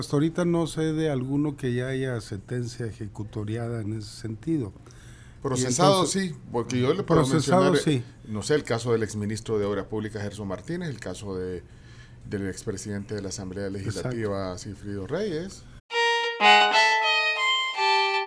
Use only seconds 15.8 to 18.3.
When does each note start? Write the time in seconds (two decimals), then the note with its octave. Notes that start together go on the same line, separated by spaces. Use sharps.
15.91 A#4
16.41 G#3 F#5
16.73 A4 E5
17.03 D#5
17.38 C6
17.75 G4 A5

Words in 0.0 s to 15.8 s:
Hasta ahorita no sé de alguno que ya haya sentencia ejecutoriada en ese sentido. Procesado, entonces- sí, porque yo le puedo Procesado, mencionar, sí. no sé, el caso del exministro de Obras Públicas, Gerson Martínez, el caso de, del expresidente de la Asamblea Legislativa, Cifrido Reyes.